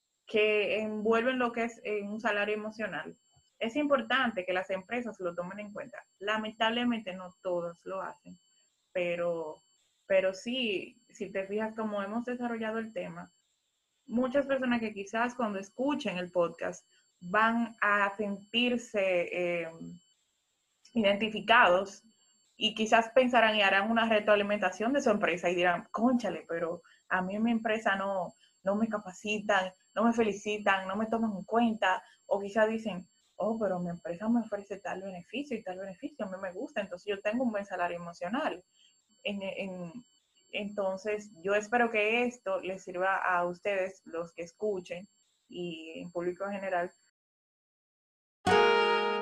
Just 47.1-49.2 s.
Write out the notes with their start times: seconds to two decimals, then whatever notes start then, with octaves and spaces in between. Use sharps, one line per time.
48.47 G#3 A#3 F#4 G#4 A#4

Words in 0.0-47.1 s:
que envuelven lo que es eh, un salario emocional, es importante que las empresas lo tomen en cuenta. Lamentablemente no todas lo hacen, pero, pero sí, si te fijas cómo hemos desarrollado el tema, muchas personas que quizás cuando escuchen el podcast van a sentirse eh, identificados y quizás pensarán y harán una retroalimentación de su empresa y dirán, conchale, pero a mí mi empresa no, no me capacitan, no me felicitan, no me toman en cuenta, o quizás dicen, oh, pero mi empresa me ofrece tal beneficio y tal beneficio, a mí me gusta, entonces yo tengo un buen salario emocional. Entonces, yo espero que esto les sirva a ustedes, los que escuchen, y en público en general,